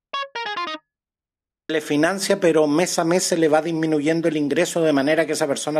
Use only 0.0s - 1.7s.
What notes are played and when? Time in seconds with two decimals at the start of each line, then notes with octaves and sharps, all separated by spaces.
0.14 C#5
0.36 A#4
0.46 G#4
0.57 F4
0.67 D#4